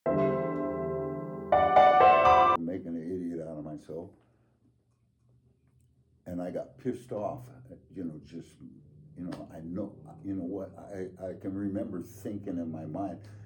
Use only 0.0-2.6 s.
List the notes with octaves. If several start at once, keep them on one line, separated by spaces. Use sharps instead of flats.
E2 D3 G3 C5 E5
D5 F#5
D5 F#5
C5 E5
B5 D6